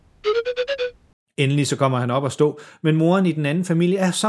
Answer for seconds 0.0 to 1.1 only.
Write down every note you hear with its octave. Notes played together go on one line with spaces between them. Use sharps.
G#4
A#4
B4
B4
C#5
B4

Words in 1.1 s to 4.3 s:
Endelig så kommer han op og stå, men moren i den anden familie er så